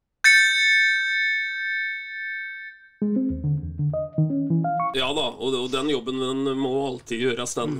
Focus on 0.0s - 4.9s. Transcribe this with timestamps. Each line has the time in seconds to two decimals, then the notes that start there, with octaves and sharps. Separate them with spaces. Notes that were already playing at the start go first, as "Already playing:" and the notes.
0.24 G6 A6 C#7
3.02 G#3
3.16 C4
3.30 D#2
3.44 D3
3.63 E2
3.79 D3
3.94 D#5
4.18 D#3
4.30 C#4
4.50 E3
4.64 F5
4.80 C#6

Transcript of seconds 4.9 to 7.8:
Ja da, og, og den jobben den må alltid gjøres, den.